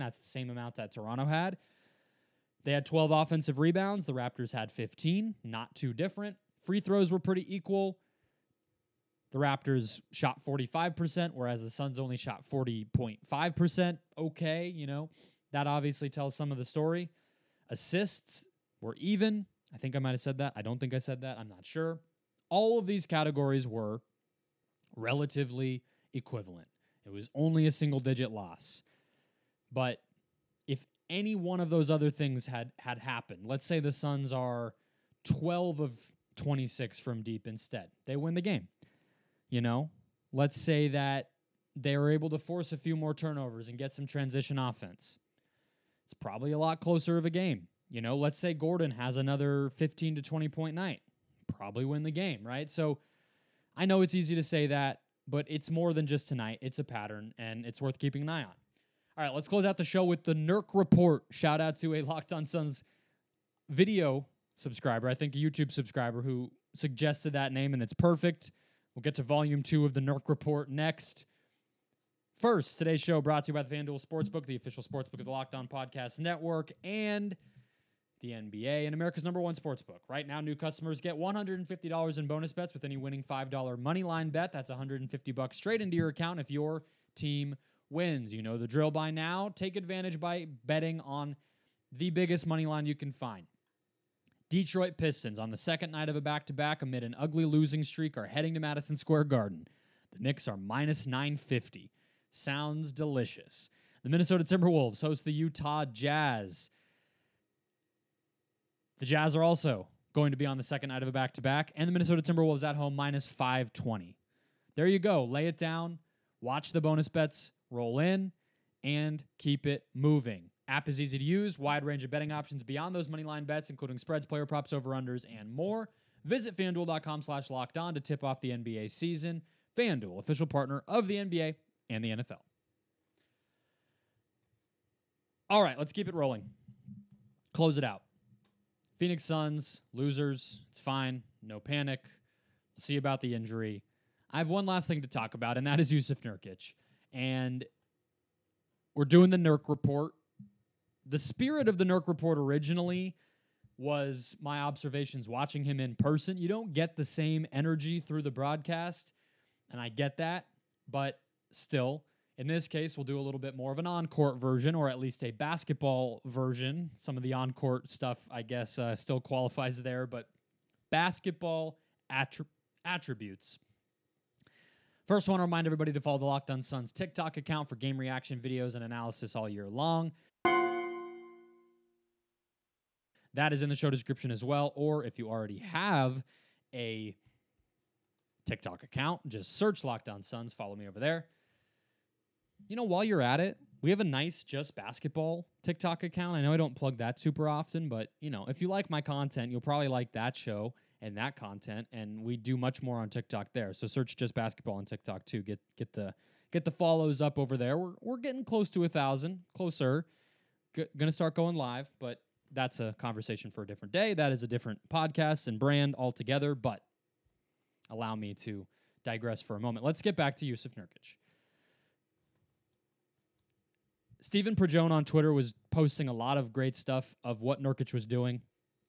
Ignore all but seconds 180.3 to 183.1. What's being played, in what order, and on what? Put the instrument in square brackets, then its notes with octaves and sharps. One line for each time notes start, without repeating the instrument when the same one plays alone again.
[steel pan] F4 F#5 C6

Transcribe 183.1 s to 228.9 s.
That is in the show description as well. Or if you already have a TikTok account, just search Locked On Suns. Follow me over there. You know, while you're at it, we have a nice just basketball TikTok account. I know I don't plug that super often, but you know, if you like my content, you'll probably like that show and that content. And we do much more on TikTok there. So search just basketball on TikTok too. Get get the get the follows up over there. We're we're getting close to a thousand, closer. G- gonna start going live, but that's a conversation for a different day. That is a different podcast and brand altogether. But allow me to digress for a moment. Let's get back to Jusuf Nurkic. Stephen Perjone on Twitter was posting a lot of great stuff of what Nurkic was doing.